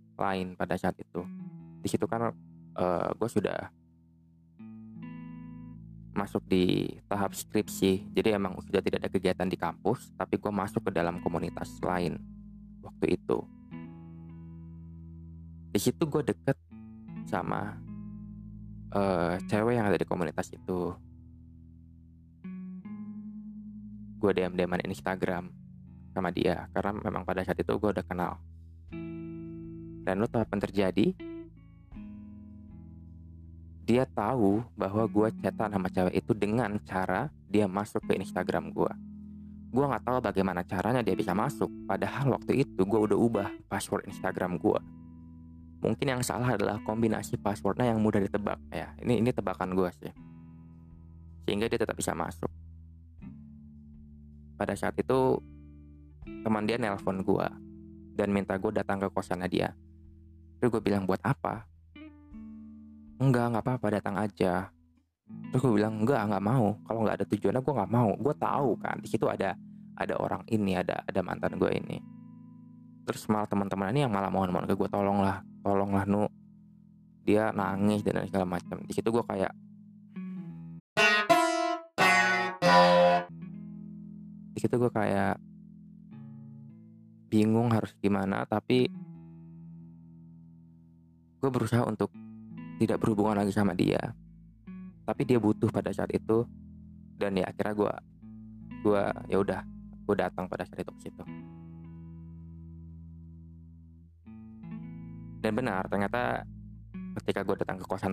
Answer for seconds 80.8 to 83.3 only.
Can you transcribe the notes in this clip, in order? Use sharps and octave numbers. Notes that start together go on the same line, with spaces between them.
G#3 A3
E4 F4
A#2 F#3 F#4
F2 F3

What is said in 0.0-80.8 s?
lain pada saat itu. Di situ kan uh, gue sudah masuk di tahap skripsi. Jadi emang sudah tidak ada kegiatan di kampus tapi gue masuk ke dalam komunitas lain waktu itu. Di situ gue deket sama uh, cewek yang ada di komunitas itu. Gue DM DMan Instagram sama dia karena memang pada saat itu gue udah kenal. Dan lo tau apa yang terjadi dia tahu bahwa gue chatan sama cewek itu dengan cara dia masuk ke Instagram gue. Gue nggak tahu bagaimana caranya dia bisa masuk. Padahal waktu itu gue udah ubah password Instagram gue. Mungkin yang salah adalah kombinasi passwordnya yang mudah ditebak ya. Ini ini tebakan gue sih. Sehingga dia tetap bisa masuk. Pada saat itu teman dia nelpon gue dan minta gue datang ke kosannya dia. Terus gue bilang buat apa? Enggak nggak apa-apa datang aja. Terus gue bilang enggak nggak mau. Kalau nggak ada tujuannya gue nggak mau. Gue tahu kan di situ ada ada orang ini ada ada mantan gue ini. Terus malah teman-teman ini yang malah mohon-mohon ke gue tolonglah tolonglah nu. Dia nangis dan segala macam. Di situ gue kayak